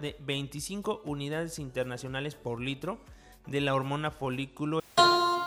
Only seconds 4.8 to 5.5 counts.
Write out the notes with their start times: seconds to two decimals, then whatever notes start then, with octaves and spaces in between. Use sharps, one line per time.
4.98 F4